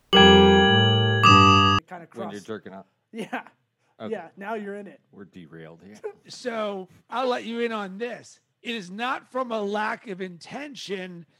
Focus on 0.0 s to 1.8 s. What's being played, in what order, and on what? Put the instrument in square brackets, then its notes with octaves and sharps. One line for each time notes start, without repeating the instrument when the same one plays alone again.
[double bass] F2 G3 [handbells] G4 A#4 G5 [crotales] G#6 F#7
[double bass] A2
[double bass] G2 [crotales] D6 D#6 E7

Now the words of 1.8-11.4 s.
it kind of when you're jerking off. Yeah, yeah. Now you're in it. We're derailed here. So I'll let you in on this. It is not from a lack of intention,